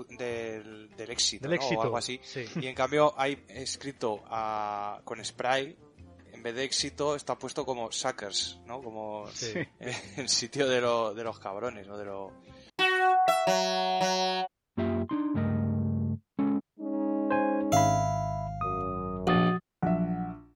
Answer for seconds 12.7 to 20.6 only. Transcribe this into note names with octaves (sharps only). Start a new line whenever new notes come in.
F#4
E5
F#3
F#3
F#2 A#3 F4 G4 E5
D4 D#4 C6
C#2 G2 A3 A#4 D#5
G#3 C#4 A4
G#3 C#4 D#4
C5 G#5
G#1 E5 F5 B5
F#2 D#6
A#1 F#4 D#6 A6
A#1 F3 F#3 E5 F#5